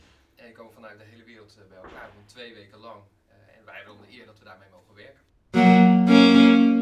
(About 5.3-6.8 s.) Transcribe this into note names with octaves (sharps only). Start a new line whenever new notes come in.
F#3 A#3
A#3 C#4